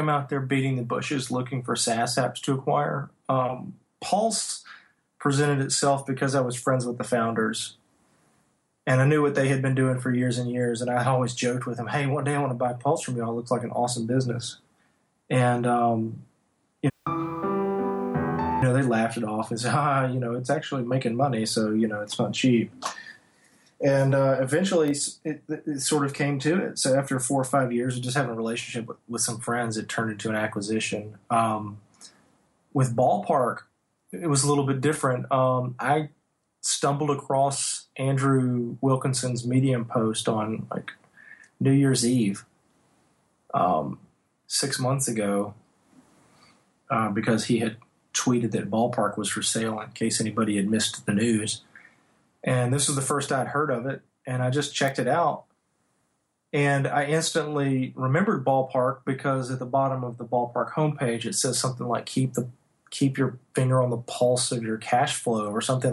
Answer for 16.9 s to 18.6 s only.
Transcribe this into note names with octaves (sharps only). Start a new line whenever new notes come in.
E3 D6
G3
B3
E2
A5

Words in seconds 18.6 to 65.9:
know, they laughed it off and said, "Ah, you know, it's actually making money, so you know, it's not cheap." And uh, eventually it, it, sort of came to it. So after four or five years of just having a relationship with, with some friends, it turned into an acquisition. Um, with Ballpark, it was a little bit different. Um, I stumbled across Andrew Wilkinson's Medium post on like New Year's Eve um, six months ago uh, because he had tweeted that Ballpark was for sale in case anybody had missed the news. And this was the first I'd heard of it, and I just checked it out. And I instantly remembered Ballpark because at the bottom of the Ballpark homepage it says something like "keep the keep your finger on the pulse of your cash flow" or something